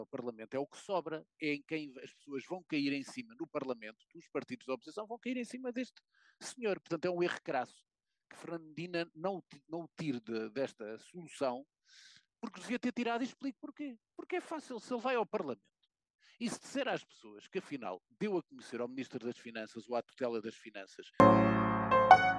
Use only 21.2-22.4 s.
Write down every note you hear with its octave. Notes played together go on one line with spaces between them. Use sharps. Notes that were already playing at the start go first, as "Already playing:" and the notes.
Already playing: A1 A2 F#3 C5
C5
F#5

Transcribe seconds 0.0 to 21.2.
Parlamento, é o que sobra, é em quem as pessoas vão cair em cima no Parlamento, os partidos da oposição vão cair em cima deste senhor. Portanto, é um erro crasso que Fernandina não, não tire de, desta solução, porque devia ter tirado e explico porquê. Porque é fácil, se ele vai ao Parlamento e se disser às pessoas que afinal deu a conhecer ao Ministro das Finanças ou à tutela das Finanças